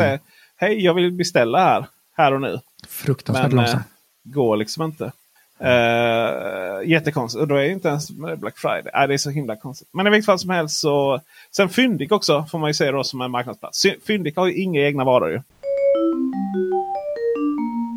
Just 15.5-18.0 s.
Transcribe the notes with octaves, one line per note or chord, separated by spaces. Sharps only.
C#5
C#5
E4
C4
G3
F#4
G5
D5
A#4
D4
A#3